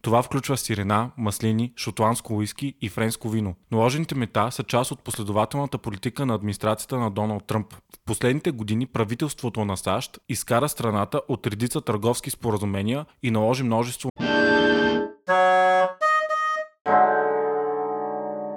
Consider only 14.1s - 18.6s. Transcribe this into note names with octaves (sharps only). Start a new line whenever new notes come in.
G#3 A#3 D4 E4 G4 A5 G6
F#3 C#5
D#5
D#5
D3 F#3 G#3 D#4